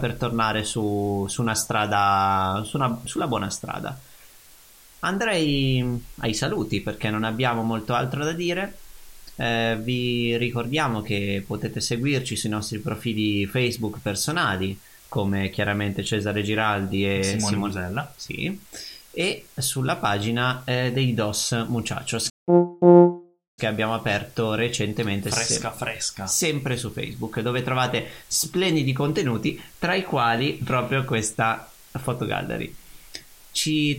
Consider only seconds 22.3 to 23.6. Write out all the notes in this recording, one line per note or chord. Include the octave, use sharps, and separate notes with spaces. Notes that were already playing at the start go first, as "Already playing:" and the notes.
F3
F3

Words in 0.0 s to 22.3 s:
per tornare su, su una strada, su una, sulla buona strada. Andrei ai saluti perché non abbiamo molto altro da dire. Eh, vi ricordiamo che potete seguirci sui nostri profili Facebook personali come chiaramente Cesare Giraldi e Simone, Musella. Sì. E sulla pagina eh, dei Dos Muchachos